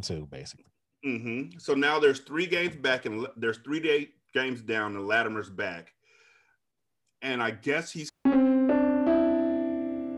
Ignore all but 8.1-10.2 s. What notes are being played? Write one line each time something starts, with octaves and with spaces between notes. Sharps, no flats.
C#4
C4
D4
E4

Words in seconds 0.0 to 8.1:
two, basically. hmm So now there's three games back and there's three day games down and Latimer's back. And I guess he's